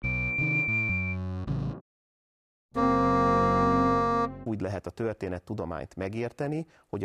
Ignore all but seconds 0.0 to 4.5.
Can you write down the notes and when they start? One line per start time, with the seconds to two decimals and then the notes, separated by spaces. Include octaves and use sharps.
0.04 B1 D7
0.38 C3 D#3
0.68 A2
0.89 F#2
1.47 A1 C#3 F#3
2.76 F#1 A#3 C4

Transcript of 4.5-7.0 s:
úgy lehet a történet tudományt megérteni, hogy